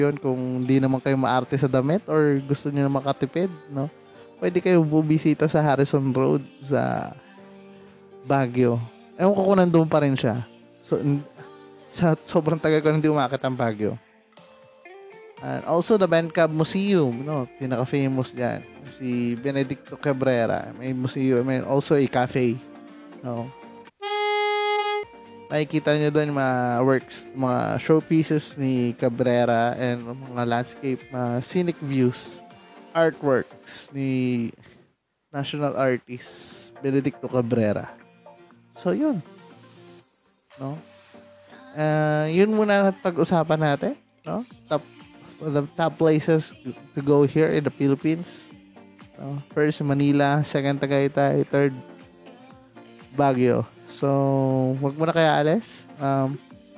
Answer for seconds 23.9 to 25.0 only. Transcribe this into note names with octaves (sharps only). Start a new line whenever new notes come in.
G#4
G#4